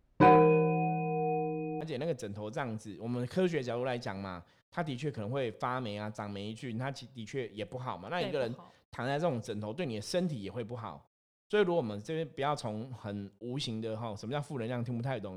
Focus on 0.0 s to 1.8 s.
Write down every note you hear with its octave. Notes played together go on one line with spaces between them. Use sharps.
E3 D#4 A#4 F#5 D#7